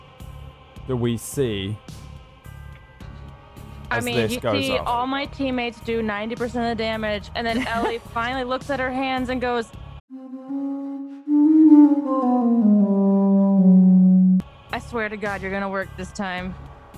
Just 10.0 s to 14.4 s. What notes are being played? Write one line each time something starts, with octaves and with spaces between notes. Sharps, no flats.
C4
C4
C#4
D4
D#4
D4
C#4
C4
B3
A#3
G#3
G3
F#3